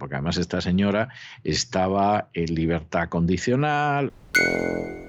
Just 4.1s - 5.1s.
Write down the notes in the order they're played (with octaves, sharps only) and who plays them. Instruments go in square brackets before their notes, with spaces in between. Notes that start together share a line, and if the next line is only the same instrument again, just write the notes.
[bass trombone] F1 [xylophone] F#6 C7 C#7